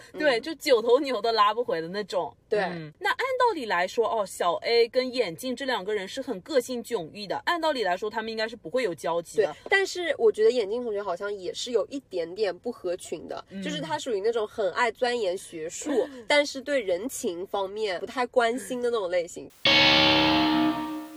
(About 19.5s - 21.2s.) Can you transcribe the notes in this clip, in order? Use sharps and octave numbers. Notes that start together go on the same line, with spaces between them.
D#4 C#5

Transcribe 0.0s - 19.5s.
对，就九头牛都拉不回的那种。对，那按道理来说，哦，小 A 跟眼镜这两个人是很个性迥异的，按道理来说，他们应该是不会有交集的。但是我觉得眼镜同学好像也是有一点点不合群的，就是他属于那种很爱钻研学术，但是对人情方面不太关心的那种类型。